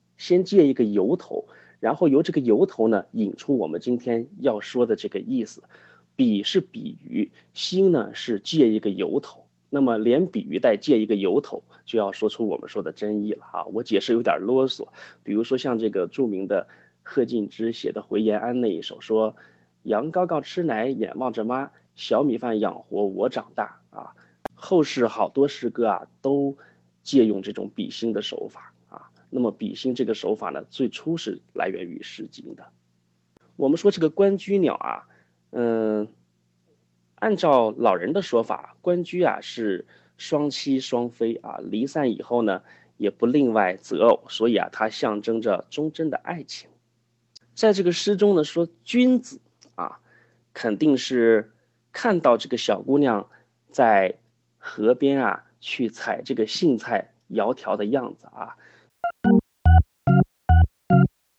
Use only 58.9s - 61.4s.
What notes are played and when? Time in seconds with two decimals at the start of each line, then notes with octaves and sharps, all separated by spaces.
59.04 F5
59.24 G3 A#3 F#5
59.65 E2 F#5
60.07 C#3 F#3 F5
60.49 E2 F#5
60.90 C#3 F#3 F5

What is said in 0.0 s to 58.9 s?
先借一个由头，然后由这个由头呢，引出我们今天要说的这个意思。比是比喻，兴呢是借一个由头。那么连比喻带借一个由头，就要说出我们说的真意了哈。我解释有点啰嗦，比如说像这个著名的贺敬之写的《回延安》那一首，说羊羔羔吃奶，眼望着妈。小米饭养活我长大啊，后世好多诗歌啊都借用这种比兴的手法啊。那么比兴这个手法呢，最初是来源于《诗经》的。我们说这个关雎鸟啊，嗯，按照老人的说法，关雎啊是双栖双飞啊，离散以后呢也不另外择偶，所以啊它象征着忠贞的爱情。在这个诗中呢说君子啊，肯定是。看到这个小姑娘在河边啊，去采这个荇菜、窈窕的样子啊，